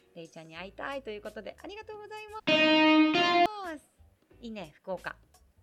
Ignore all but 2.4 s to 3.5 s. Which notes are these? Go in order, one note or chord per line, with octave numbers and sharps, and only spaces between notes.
D#4
F4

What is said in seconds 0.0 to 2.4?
れいちゃんに会いたいということでありがとうござい